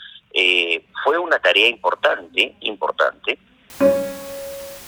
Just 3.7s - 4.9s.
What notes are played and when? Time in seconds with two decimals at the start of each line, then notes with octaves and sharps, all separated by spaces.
3.80 C#4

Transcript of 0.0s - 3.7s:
eh, fue una tarea importante, importante,